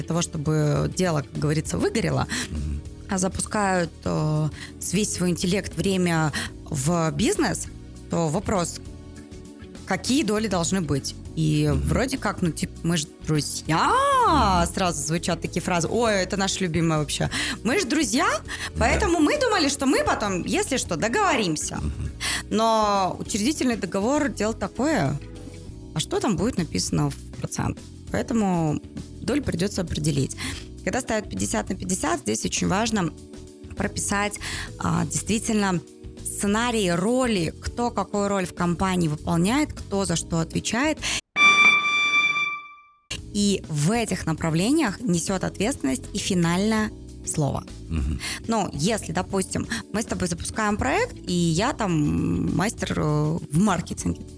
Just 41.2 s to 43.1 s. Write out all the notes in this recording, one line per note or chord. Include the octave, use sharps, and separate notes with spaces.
D6
D6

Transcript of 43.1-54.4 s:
и в этих направлениях несет ответственность и финальное слово. Угу. Ну, если, допустим, мы с тобой запускаем проект, и я там мастер э, в маркетинге,